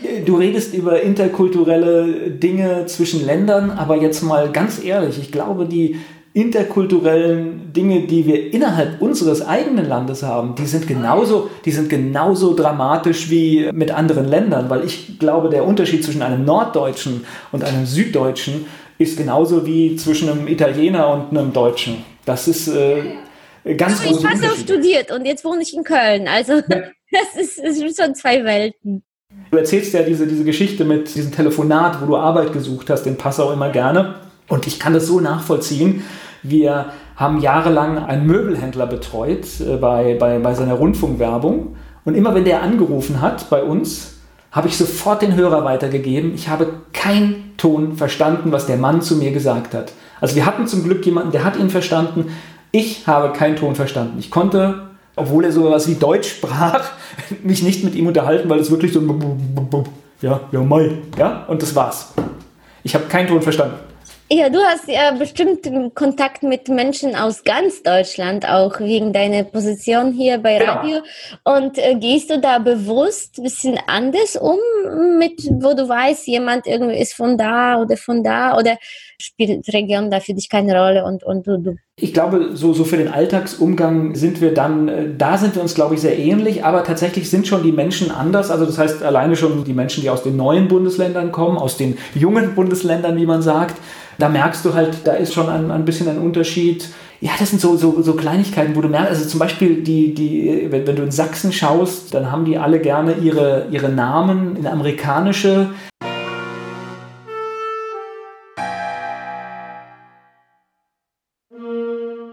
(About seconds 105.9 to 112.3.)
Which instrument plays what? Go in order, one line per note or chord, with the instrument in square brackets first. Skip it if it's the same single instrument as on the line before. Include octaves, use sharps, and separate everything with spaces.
[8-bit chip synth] B2 F#3 [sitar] F4 A#4 [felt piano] D5 F5 B5
[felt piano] C#6 F6 D7
[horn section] A4
G4
[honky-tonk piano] B1 G5 G#5
[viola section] A#3